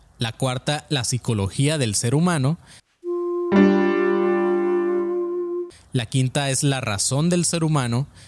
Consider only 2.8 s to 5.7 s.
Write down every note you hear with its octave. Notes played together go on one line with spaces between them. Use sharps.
F4
G3 D4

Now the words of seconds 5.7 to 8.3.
La quinta es la razón del ser humano.